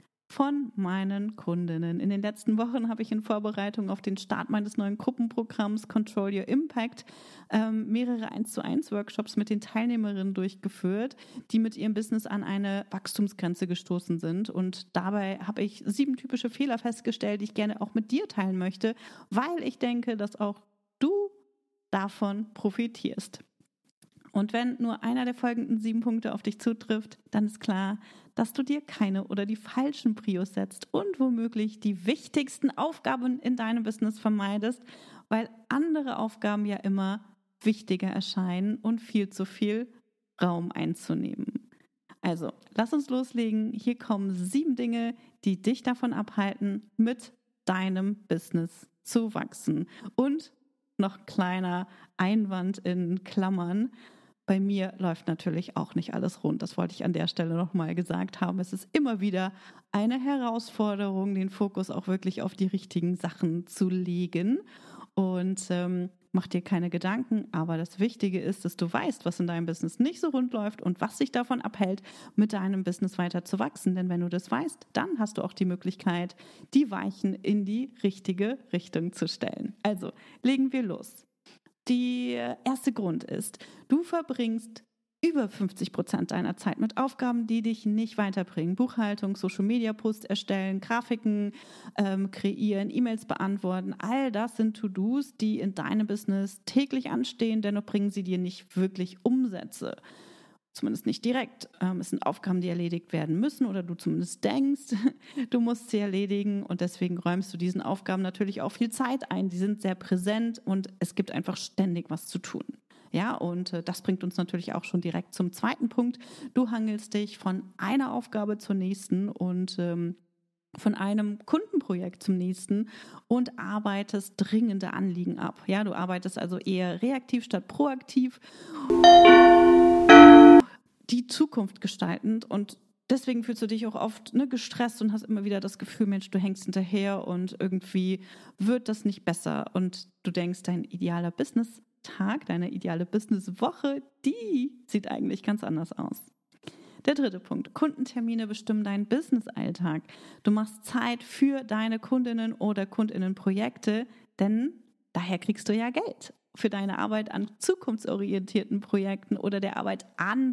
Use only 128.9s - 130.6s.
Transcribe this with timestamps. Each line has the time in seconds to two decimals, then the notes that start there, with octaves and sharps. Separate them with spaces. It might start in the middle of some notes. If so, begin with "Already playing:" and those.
Already playing: C4 F4 G#4
129.04 F5
129.25 C4 F4 G#4
130.09 D4 F4 A4 F5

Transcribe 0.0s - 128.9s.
Von meinen Kundinnen. In den letzten Wochen habe ich in Vorbereitung auf den Start meines neuen Gruppenprogramms Control Your Impact ähm, mehrere 1 zu 1 Workshops mit den Teilnehmerinnen durchgeführt, die mit ihrem Business an eine Wachstumsgrenze gestoßen sind. Und dabei habe ich sieben typische Fehler festgestellt, die ich gerne auch mit dir teilen möchte, weil ich denke, dass auch du davon profitierst. Und wenn nur einer der folgenden sieben Punkte auf dich zutrifft, dann ist klar, dass du dir keine oder die falschen Prios setzt und womöglich die wichtigsten Aufgaben in deinem Business vermeidest, weil andere Aufgaben ja immer wichtiger erscheinen und viel zu viel Raum einzunehmen. Also, lass uns loslegen. Hier kommen sieben Dinge, die dich davon abhalten, mit deinem Business zu wachsen. Und noch kleiner Einwand in Klammern. Bei mir läuft natürlich auch nicht alles rund. Das wollte ich an der Stelle nochmal gesagt haben. Es ist immer wieder eine Herausforderung, den Fokus auch wirklich auf die richtigen Sachen zu legen. Und ähm, mach dir keine Gedanken. Aber das Wichtige ist, dass du weißt, was in deinem Business nicht so rund läuft und was dich davon abhält, mit deinem Business weiter zu wachsen. Denn wenn du das weißt, dann hast du auch die Möglichkeit, die Weichen in die richtige Richtung zu stellen. Also legen wir los. Der erste Grund ist, du verbringst über 50 Prozent deiner Zeit mit Aufgaben, die dich nicht weiterbringen. Buchhaltung, Social Media Post erstellen, Grafiken ähm, kreieren, E-Mails beantworten. All das sind To-Dos, die in deinem Business täglich anstehen, dennoch bringen sie dir nicht wirklich Umsätze. Zumindest nicht direkt. Ähm, es sind Aufgaben, die erledigt werden müssen oder du zumindest denkst, du musst sie erledigen und deswegen räumst du diesen Aufgaben natürlich auch viel Zeit ein. Die sind sehr präsent und es gibt einfach ständig was zu tun. Ja, und äh, das bringt uns natürlich auch schon direkt zum zweiten Punkt. Du hangelst dich von einer Aufgabe zur nächsten und ähm, von einem Kundenprojekt zum nächsten und arbeitest dringende Anliegen ab. Ja, du arbeitest also eher reaktiv statt proaktiv